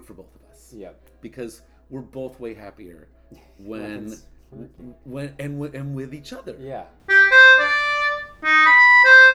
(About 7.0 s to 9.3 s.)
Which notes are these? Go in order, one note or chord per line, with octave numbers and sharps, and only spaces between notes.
G4
C5
D5
D#4
B5
C5